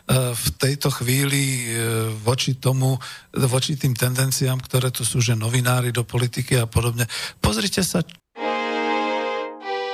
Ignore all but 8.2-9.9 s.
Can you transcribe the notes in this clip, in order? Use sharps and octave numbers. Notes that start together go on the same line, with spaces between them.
A#3 D#4 G#4 C5
G4 B4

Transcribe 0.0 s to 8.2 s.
v tejto chvíli e, voči tomu, voči tým tendenciám, ktoré tu sú, že novinári do politiky a podobne. Pozrite sa,